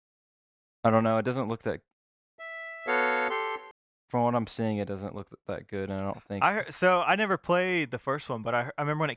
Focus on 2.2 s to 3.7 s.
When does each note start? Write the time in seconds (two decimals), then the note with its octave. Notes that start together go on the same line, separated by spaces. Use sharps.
2.39 E5
2.87 B3 F#4 A4 C#5 F5
3.30 G4 A4 C6